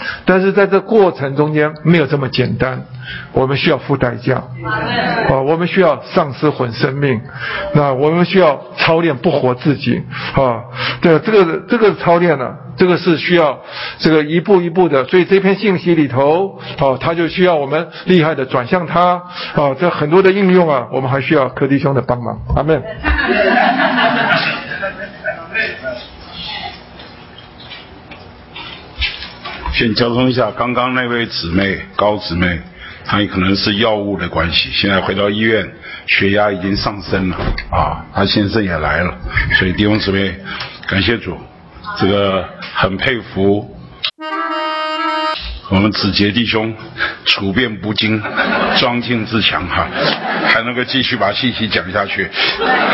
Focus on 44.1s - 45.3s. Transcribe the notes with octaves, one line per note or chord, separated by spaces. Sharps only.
D#4
G4
E4
D#4
E4
D#4